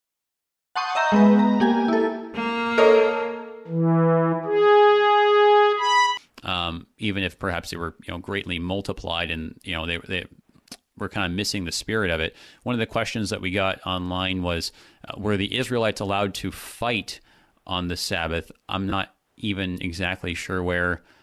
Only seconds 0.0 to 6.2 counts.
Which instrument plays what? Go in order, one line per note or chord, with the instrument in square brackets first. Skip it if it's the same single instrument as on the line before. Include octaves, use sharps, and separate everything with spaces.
[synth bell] F#5 A5 C6 C#6 D#6 G6
D#5 E5 A#5 G6
G#3 B3 B4
A#5
A#3 G4 G#5
E4 A4
[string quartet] A#3
[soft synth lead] A4 [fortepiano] A#4 C#5 D#5
[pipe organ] E3
G#4
B5